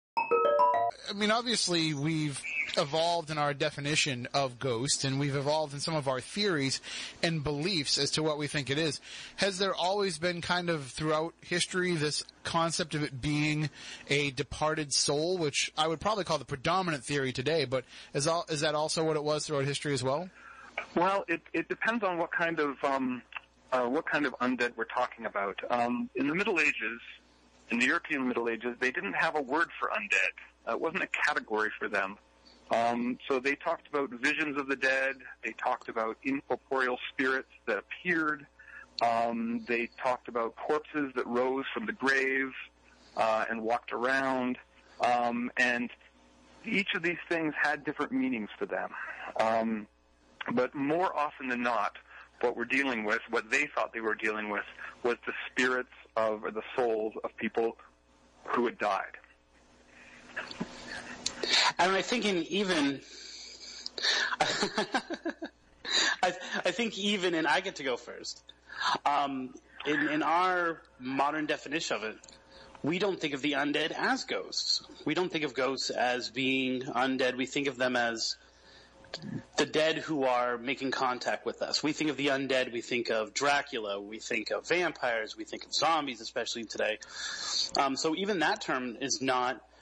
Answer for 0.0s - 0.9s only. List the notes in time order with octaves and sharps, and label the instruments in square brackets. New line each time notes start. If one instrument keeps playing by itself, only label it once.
[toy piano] A#5
A#4
D5
B5
F5